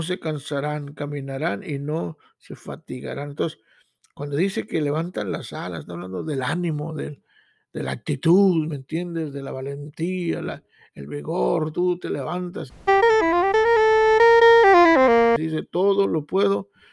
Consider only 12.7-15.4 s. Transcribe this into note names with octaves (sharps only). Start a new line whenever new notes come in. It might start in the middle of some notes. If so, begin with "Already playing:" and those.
G4
A#4
A4
E4
F4
G4
A4
A#4
A4
A#4
A#4
G4
F4
E4
C4
A#3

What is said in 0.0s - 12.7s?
se cansarán, caminarán y no se fatigarán. Entonces, cuando dice que levantan las alas, está hablando del ánimo, del, de la actitud, ¿me entiendes? De la valentía, la, el vigor, tú te levantas